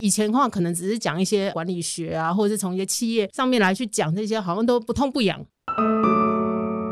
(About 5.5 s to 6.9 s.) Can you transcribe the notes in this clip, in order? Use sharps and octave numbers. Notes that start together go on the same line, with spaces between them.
E6
A3 D#6
F#3 D6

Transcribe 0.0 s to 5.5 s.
以前的话，可能只是讲一些管理学啊，或者是从一些企业上面来去讲这些，好像都不痛不痒。